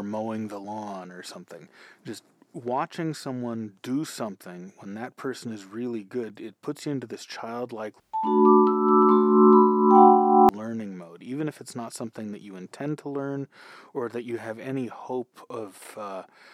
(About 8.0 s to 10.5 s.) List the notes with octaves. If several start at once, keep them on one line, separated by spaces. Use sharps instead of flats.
A5
A3 D4 F#4 B5
D6
E6
D6
D6
A3 D4 F#4 C6
B5
G5
A3 D4 F#4 F#5